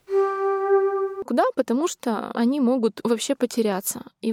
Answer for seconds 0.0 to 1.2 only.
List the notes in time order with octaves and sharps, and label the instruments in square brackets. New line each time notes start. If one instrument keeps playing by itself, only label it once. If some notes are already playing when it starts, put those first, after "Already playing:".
[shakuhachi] G4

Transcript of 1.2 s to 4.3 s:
куда, потому что они могут вообще потеряться. И